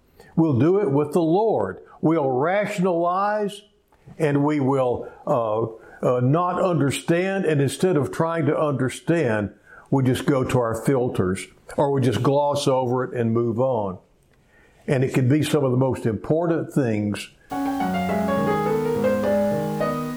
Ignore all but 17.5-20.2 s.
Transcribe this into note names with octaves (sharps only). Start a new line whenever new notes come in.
C#4 F#5
G5
F#2 F#5
F5
G#3 E5
C#5
D#3
G#4
B3 A4
A#4
G#2
C5
G#3 D5
D#3
B3 D#5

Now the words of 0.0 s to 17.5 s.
We'll do it with the Lord. We'll rationalize and we will uh, uh, not understand. And instead of trying to understand, we just go to our filters or we just gloss over it and move on. And it can be some of the most important things